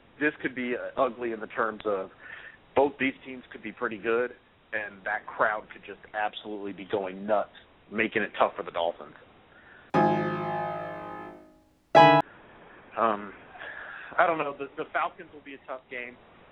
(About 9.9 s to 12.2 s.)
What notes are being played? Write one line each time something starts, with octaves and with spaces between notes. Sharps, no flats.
G#1 F3 G#5
D3 D#3 E5 G#5 B5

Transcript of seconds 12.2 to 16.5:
Um, I don't know. The the Falcons will be a tough game.